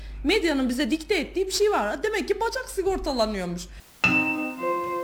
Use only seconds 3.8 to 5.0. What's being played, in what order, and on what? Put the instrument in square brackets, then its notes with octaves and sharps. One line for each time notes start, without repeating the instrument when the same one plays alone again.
[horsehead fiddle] C4 D#4 [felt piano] E7
[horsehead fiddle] F4 C5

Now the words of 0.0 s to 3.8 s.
Medyanın bize dikte ettiği bir şey var. Demek ki bacak sigortalanıyormuş.